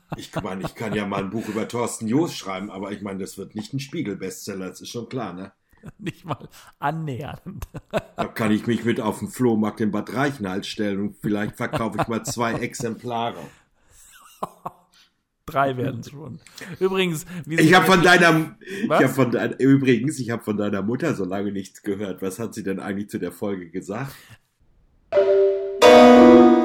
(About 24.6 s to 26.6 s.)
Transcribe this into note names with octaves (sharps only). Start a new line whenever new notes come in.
G4 D5 E5
A#3 B3 D#4 B4 C#5 D5 F5
D4 E4 F4